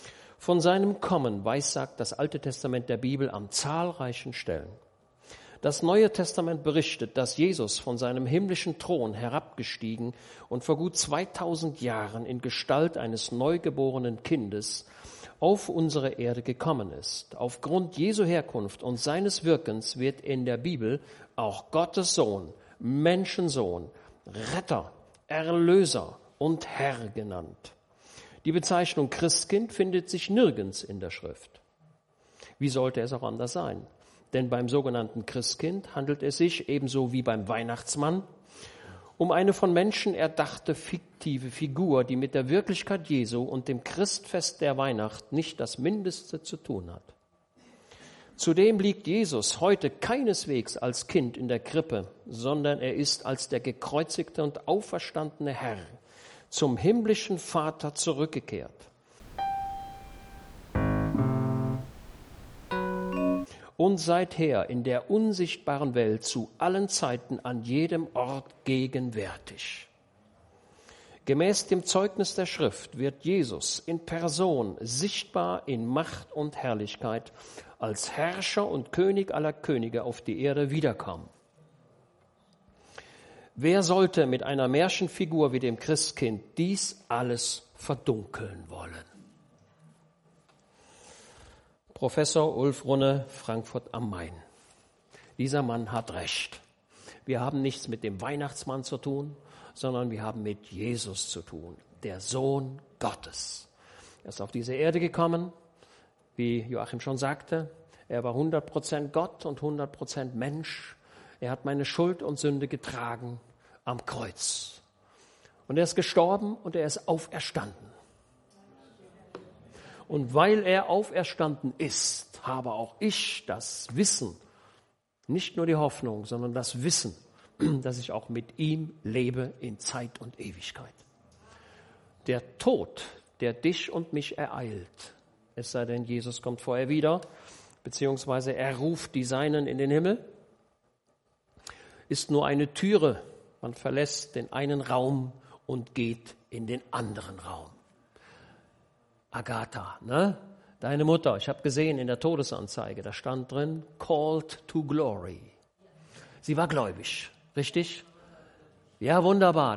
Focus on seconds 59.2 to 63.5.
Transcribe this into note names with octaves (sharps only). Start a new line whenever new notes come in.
G5
G#1
A2 C3
F#3 B4
C#4 D#5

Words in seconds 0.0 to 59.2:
Von seinem Kommen weissagt das Alte Testament der Bibel an zahlreichen Stellen. Das Neue Testament berichtet, dass Jesus von seinem himmlischen Thron herabgestiegen und vor gut 2000 Jahren in Gestalt eines neugeborenen Kindes auf unsere Erde gekommen ist. Aufgrund Jesu Herkunft und seines Wirkens wird in der Bibel auch Gottes Sohn, Menschensohn, Retter, Erlöser und Herr genannt. Die Bezeichnung Christkind findet sich nirgends in der Schrift. Wie sollte es auch anders sein? Denn beim sogenannten Christkind handelt es sich, ebenso wie beim Weihnachtsmann, um eine von Menschen erdachte fiktive Figur, die mit der Wirklichkeit Jesu und dem Christfest der Weihnacht nicht das Mindeste zu tun hat. Zudem liegt Jesus heute keineswegs als Kind in der Krippe, sondern er ist als der gekreuzigte und auferstandene Herr zum himmlischen Vater zurückgekehrt